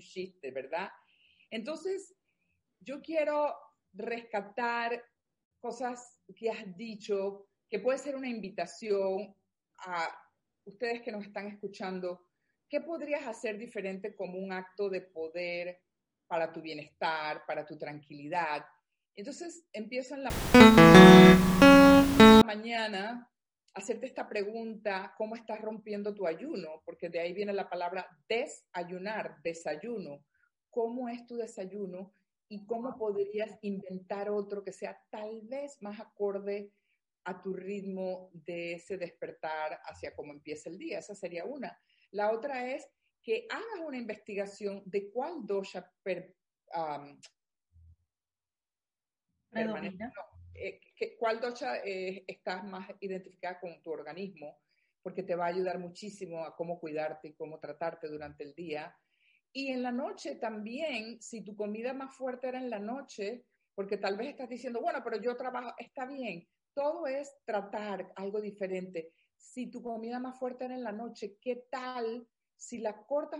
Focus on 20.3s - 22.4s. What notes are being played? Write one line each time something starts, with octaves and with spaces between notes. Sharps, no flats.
B3
A3
E3
F#3
C#4
A3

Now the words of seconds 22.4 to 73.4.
mañana a hacerte esta pregunta, ¿cómo estás rompiendo tu ayuno? Porque de ahí viene la palabra desayunar, desayuno. ¿Cómo es tu desayuno? ¿Y cómo podrías inventar otro que sea tal vez más acorde a tu ritmo de ese despertar hacia cómo empieza el día? Esa sería una. La otra es que hagas una investigación de cuál dosha per, eh, cuál docha eh, estás más identificada con tu organismo, porque te va a ayudar muchísimo a cómo cuidarte y cómo tratarte durante el día. Y en la noche también, si tu comida más fuerte era en la noche, porque tal vez estás diciendo, bueno, pero yo trabajo, está bien, todo es tratar algo diferente. Si tu comida más fuerte era en la noche, ¿qué tal si la cortas